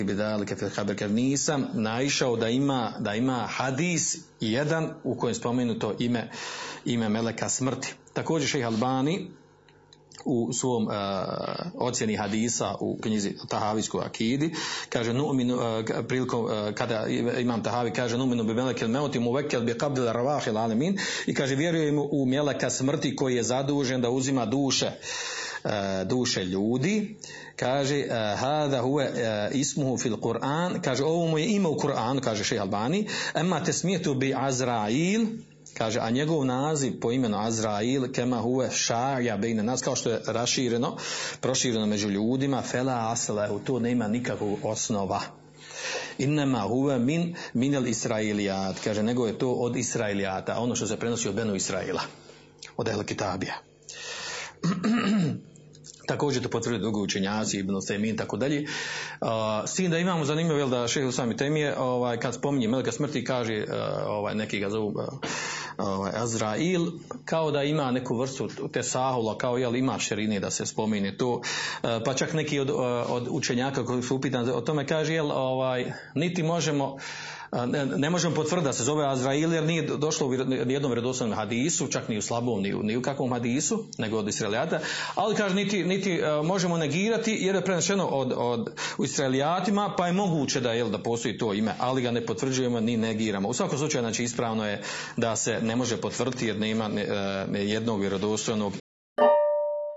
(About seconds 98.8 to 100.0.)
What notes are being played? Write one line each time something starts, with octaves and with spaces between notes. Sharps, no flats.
D5 A#5